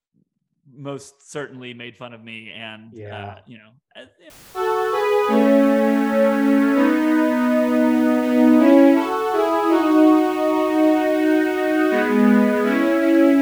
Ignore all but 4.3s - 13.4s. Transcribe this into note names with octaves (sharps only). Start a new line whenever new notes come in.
F#4 A4
G#4 B4
A3 C#4
B3 D#4
B3 D#4
C#4 E4
F#4 A4
E4 G#4
D#4 F#4
G#3 B3
C#4 E4
C#4 E4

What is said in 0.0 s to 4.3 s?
most certainly made fun of me, and Yeah. uh, you know, uh,